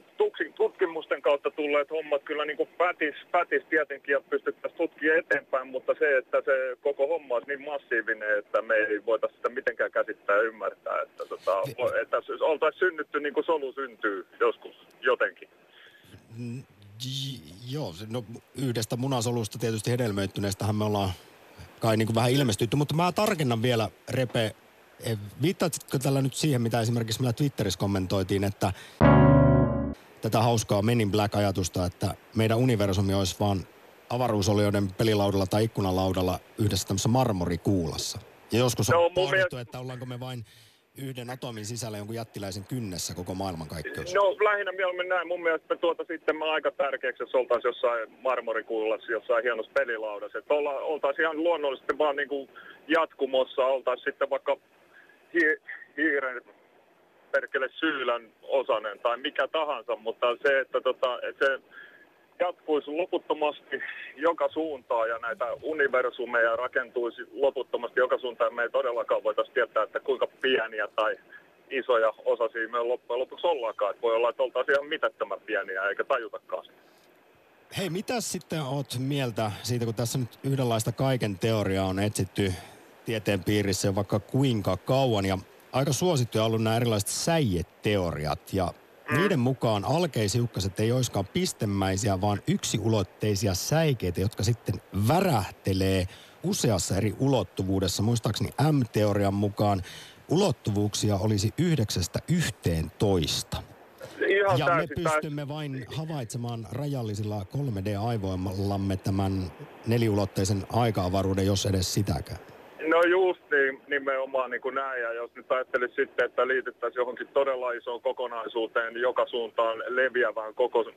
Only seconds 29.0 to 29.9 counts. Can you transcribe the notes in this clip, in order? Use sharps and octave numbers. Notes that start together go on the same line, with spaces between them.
D2 B2 C#4